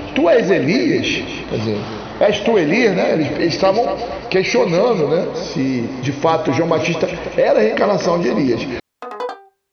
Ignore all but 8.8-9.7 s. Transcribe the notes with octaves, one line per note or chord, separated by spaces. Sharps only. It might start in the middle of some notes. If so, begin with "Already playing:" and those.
B3
G#3
B4
G4